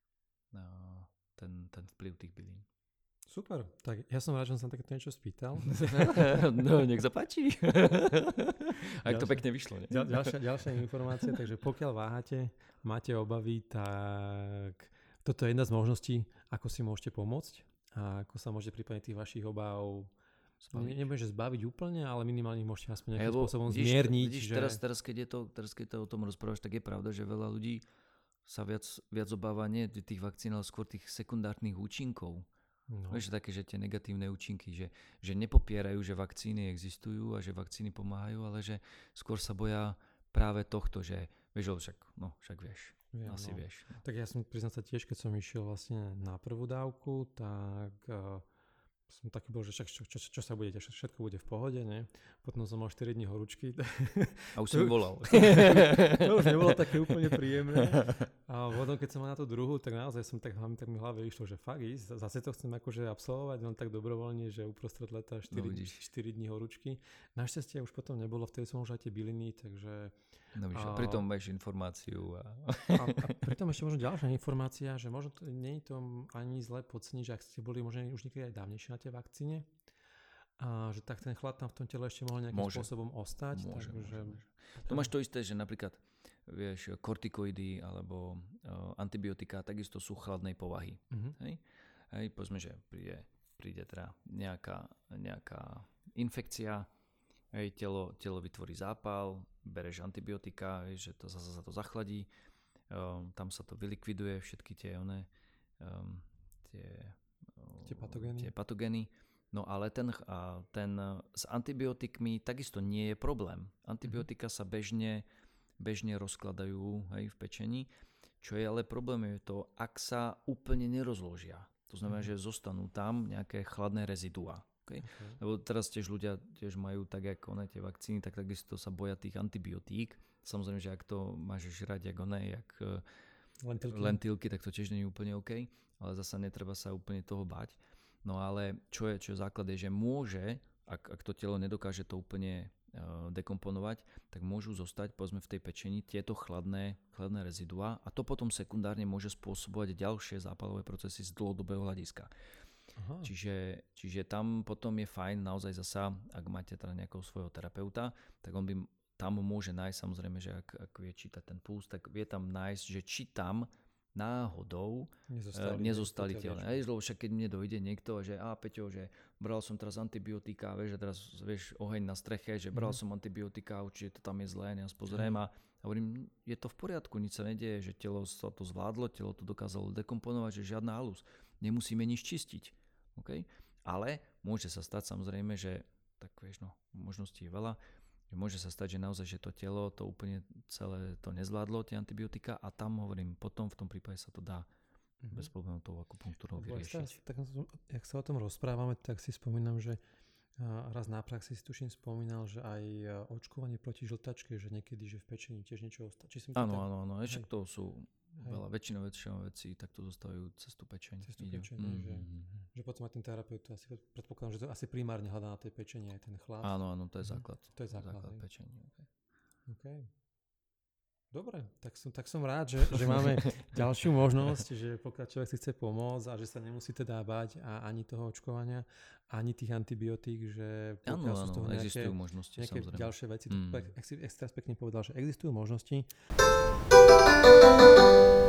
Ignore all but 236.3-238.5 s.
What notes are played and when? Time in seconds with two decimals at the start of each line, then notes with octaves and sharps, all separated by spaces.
236.39 A4 C5
236.91 G4 B4
237.08 E4 G4
237.19 G4
237.26 D4 F4
237.43 B3 D4
237.61 C4 E4
237.79 B3 D4
237.96 G3 B3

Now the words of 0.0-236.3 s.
uh, ten, ten vplyv tých bylín. Super, tak ja som rád, že som sa takéto niečo spýtal. no, nech sa páči. Ak to pekne vyšlo. Nie? Ďal, ďalšia, ďalšia informácia, takže pokiaľ váhate, máte obavy, tak toto je jedna z možností, ako si môžete pomôcť a ako sa môžete prípadne tých vašich obáv zbaviť. Ne, nebudem, že zbaviť úplne, ale minimálne môžete aspoň nejakým Lebo, spôsobom vidíš, zmierniť. Vidíš, že... teraz, teraz, keď je to, teraz, keď to o tom rozprávaš, tak je pravda, že veľa ľudí sa viac, viac obáva nie tých vakcín, ale skôr tých sekundárnych účinkov. No. Vieš, také, že tie negatívne účinky, že, že nepopierajú, že vakcíny existujú a že vakcíny pomáhajú, ale že skôr sa boja práve tohto, že vieš, však, no, však vieš, Viem, asi no. vieš. Tak ja som priznať sa tiež, keď som išiel vlastne na prvú dávku, tak uh, som taký bol, že čo, čo, čo sa bude, všetko bude v pohode, ne? Potom som mal 4 dní horúčky. A už som volal. to už nebolo také úplne príjemné. A potom, keď som mal na tú druhú, tak naozaj som tak, tak mi hlave išlo, že fakt ísť, zase to chcem akože absolvovať, len tak dobrovoľne, že uprostred leta 4, no, 4 dní horúčky. Našťastie už potom nebolo, vtedy som už aj tie byliny, takže... No víš, a, pritom máš informáciu. A... a, a pritom ešte možno ďalšia informácia, že možno nie je to ani zle podceniť, že ak ste boli možno už niekedy aj dávnejšie na tej vakcíne, a že tak ten chlad tam v tom tele ešte mohol nejakým môže. spôsobom ostať. Môže, takže... môže, môže. To máš to isté, že napríklad vieš, kortikoidy alebo uh, antibiotika takisto sú chladnej povahy. Uh-huh. Hej? Hej, povedzme, že príde, príde teda nejaká, nejaká infekcia, hej, telo, telo vytvorí zápal, bereš antibiotika, hej, že to zase sa to zachladí, um, tam sa to vylikviduje, všetky tie, one, um, tie, tie patogény. Tie patogény. No ale ten, ten s antibiotikmi takisto nie je problém. Antibiotika sa bežne, bežne rozkladajú hej, v pečení. Čo je ale problém je to, ak sa úplne nerozložia. To znamená, mm. že zostanú tam nejaké chladné rezidua. Okay? Okay. Lebo teraz tiež ľudia tiež majú tak, ako one tie vakcíny, tak takisto sa boja tých antibiotík. Samozrejme, že ak to máš žrať, ako one, jak e, lentilky. lentilky, tak to tiež nie je úplne OK, ale zasa netreba sa úplne toho bať. No ale čo je, čo je základ je, že môže, ak, ak to telo nedokáže to úplne uh, dekomponovať, tak môžu zostať povedzme v tej pečení tieto chladné, chladné rezidua a to potom sekundárne môže spôsobovať ďalšie zápalové procesy z dlhodobého hľadiska. Aha. Čiže, čiže tam potom je fajn naozaj zasa, ak máte teda nejakého svojho terapeuta, tak on by tam môže nájsť samozrejme, že ak, ak vie čítať ten puls, tak vie tam nájsť, že či tam náhodou nezostali, uh, nezostali. Hej, lebo však keď mne dojde niekto, že a Peťo, že bral som teraz antibiotika, vieš, že teraz vieš oheň na streche, že bral mm. som antibiotika, určite to tam je zlé, ja pozriem mm. a hovorím, je to v poriadku, nič sa nedieje, že telo sa to zvládlo, telo to dokázalo dekomponovať, že žiadna halus. Nemusíme nič čistiť. Okay? Ale môže sa stať samozrejme, že tak vieš, no, možností je veľa, môže sa stať, že naozaj, že to telo to úplne celé to nezvládlo, tie antibiotika a tam hovorím, potom v tom prípade sa to dá mm-hmm. bez problémov tou akupunktúrou vyriešiť. Tak, jak sa o tom rozprávame, tak si spomínam, že raz na praxi si tuším spomínal, že aj očkovanie proti žltačke, že niekedy, že v pečení tiež niečo ostane. Áno, áno, áno, ešte to sú Veľa, väčšinou, väčšinou vecí takto zostávajú cez tú pečeň. Cez tú pečeň, mm-hmm. že, že potom aj ten terapeut asi, predpokladám, že to asi primárne hľadá na tej pečenie aj ten chlad. Áno, áno, to je mhm. základ. To je základ, základ pečenia. Okay. okay. Dobre, tak som, tak som rád, že, že máme ďalšiu možnosť, že pokiaľ človek si chce pomôcť a že sa nemusí teda báť a ani toho očkovania, ani tých antibiotík, že pokiaľ sú toho nejaké, existujú možnosti, nejaké samozrejme. ďalšie veci, mm. extra pekne povedal, že existujú možnosti,